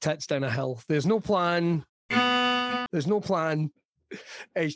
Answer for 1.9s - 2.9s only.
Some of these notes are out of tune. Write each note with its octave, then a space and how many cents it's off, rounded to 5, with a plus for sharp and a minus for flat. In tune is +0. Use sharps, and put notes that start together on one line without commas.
B3 +5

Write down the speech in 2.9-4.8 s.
There's no plan. It's